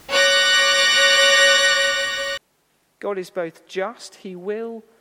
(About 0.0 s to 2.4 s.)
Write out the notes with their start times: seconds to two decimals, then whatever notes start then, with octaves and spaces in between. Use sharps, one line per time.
0.11 C#5 D6 F#6 A#6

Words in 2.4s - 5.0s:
God is both just, He will